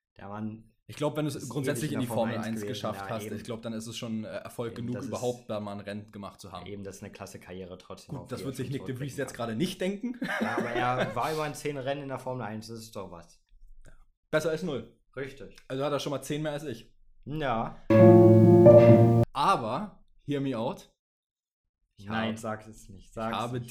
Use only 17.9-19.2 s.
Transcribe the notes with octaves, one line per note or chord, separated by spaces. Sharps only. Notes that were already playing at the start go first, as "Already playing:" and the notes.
Already playing: A2 C#5
F3
A2
F3
A#2 D5
A#2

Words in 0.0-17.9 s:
Der Mann. Ich glaube, wenn du es grundsätzlich in die Formel 1, 1 geschafft ja, hast, eben. ich glaube, dann ist es schon äh, Erfolg eben, genug, überhaupt da mal ein Rennen gemacht zu haben. Eben, das ist eine klasse Karriere trotzdem. Gut, das wird sich Nick de Vries jetzt gerade nicht denken. Ja, aber er war über ein 10 Rennen in der Formel 1, das ist doch was. Besser als null. Richtig. Also hat er schon mal 10 mehr als ich. Ja.